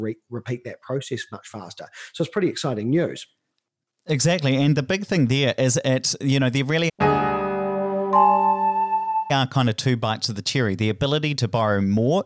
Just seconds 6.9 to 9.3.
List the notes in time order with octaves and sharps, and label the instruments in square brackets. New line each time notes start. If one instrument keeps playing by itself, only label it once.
[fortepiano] D2 G#4 D#5 [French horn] G3
[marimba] G#5 C6 [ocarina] A5